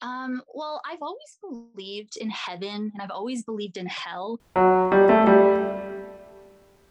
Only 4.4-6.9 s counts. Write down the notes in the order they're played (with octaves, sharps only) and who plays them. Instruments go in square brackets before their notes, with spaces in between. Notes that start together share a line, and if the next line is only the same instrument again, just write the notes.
[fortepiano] F#3
G3
A3
G3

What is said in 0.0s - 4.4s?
Um, well, I've always believed in heaven and I've always believed in hell.